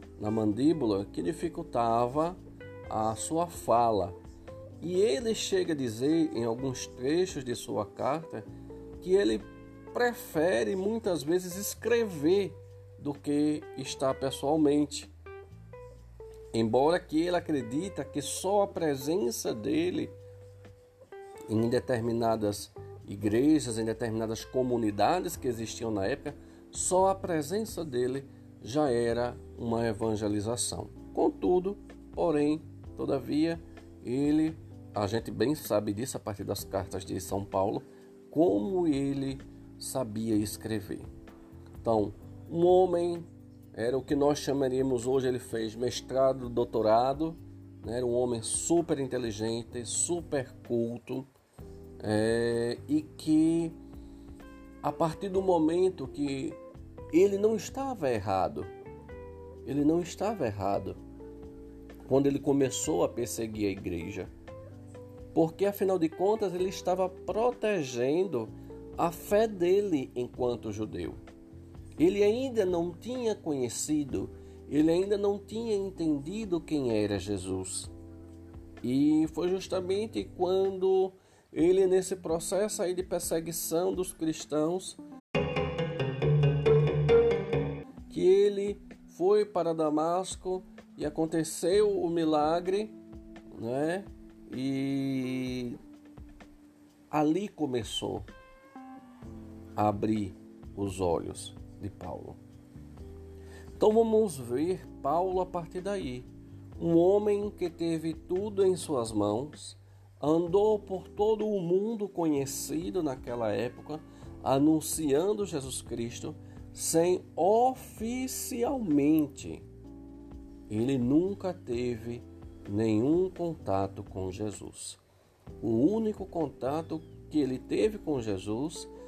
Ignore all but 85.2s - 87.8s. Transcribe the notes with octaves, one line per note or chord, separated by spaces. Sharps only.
E2 C#4
E2 C4
E3
C3
D2
C#3
D2 A3
D2
C#2 A#3
G3
C#2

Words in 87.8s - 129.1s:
que ele foi para Damasco e aconteceu o milagre, né? E ali começou a abrir os olhos de Paulo. Então vamos ver Paulo a partir daí. Um homem que teve tudo em suas mãos, andou por todo o mundo conhecido naquela época, anunciando Jesus Cristo sem oficialmente. Ele nunca teve nenhum contato com Jesus. O único contato que ele teve com Jesus,